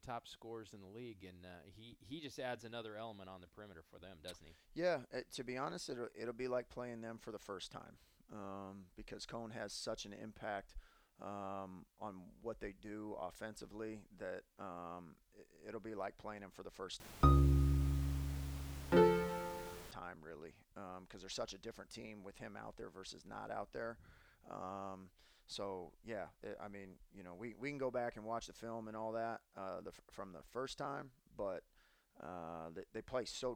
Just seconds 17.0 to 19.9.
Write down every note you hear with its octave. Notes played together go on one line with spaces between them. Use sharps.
C#2 D#6
F3 A4